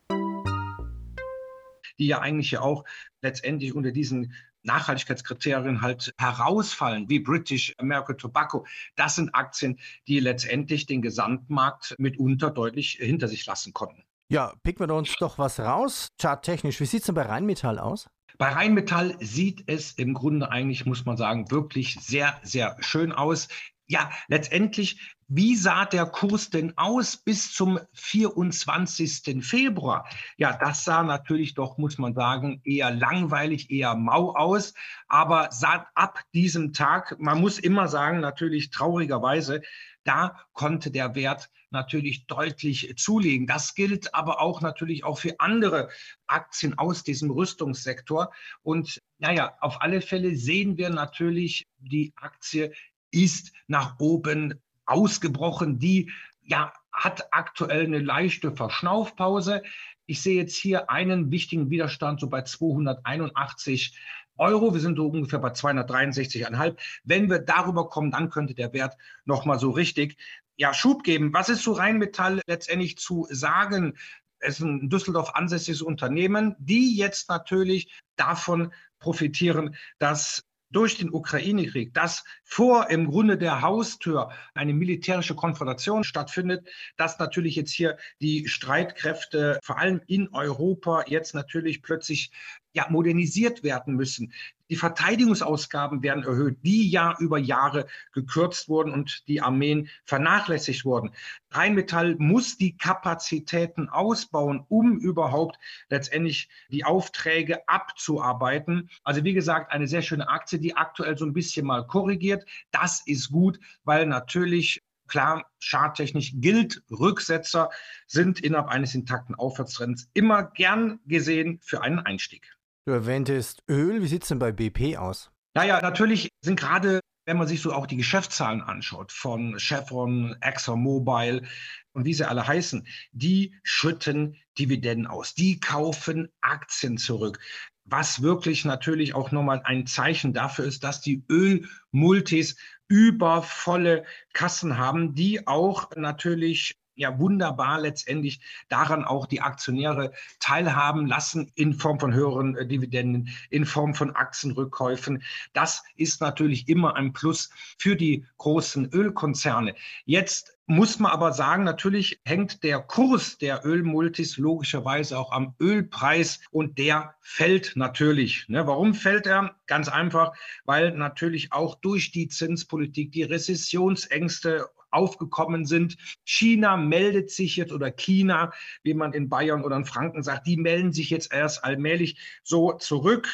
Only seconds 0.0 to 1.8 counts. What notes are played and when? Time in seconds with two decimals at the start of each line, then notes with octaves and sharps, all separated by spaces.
0.10 G3 E4 B5
0.45 G2 A#5 D#6 F6
0.79 A#1
1.18 C5